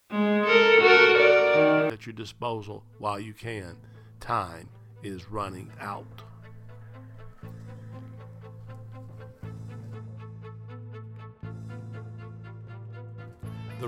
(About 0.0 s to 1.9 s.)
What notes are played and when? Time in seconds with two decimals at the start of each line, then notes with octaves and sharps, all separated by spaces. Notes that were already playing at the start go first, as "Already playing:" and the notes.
0.11 G#3
0.47 A4 A#4
0.82 F#4 A4 A#4
1.19 A#4 D5
1.55 D#3